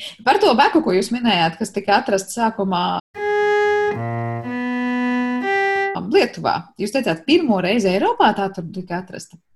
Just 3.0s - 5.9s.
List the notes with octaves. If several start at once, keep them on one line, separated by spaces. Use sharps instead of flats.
G#4
A#2
B3
G4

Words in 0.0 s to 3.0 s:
Par to beku, ko jūs minējāt, kas tika atrasta sākumā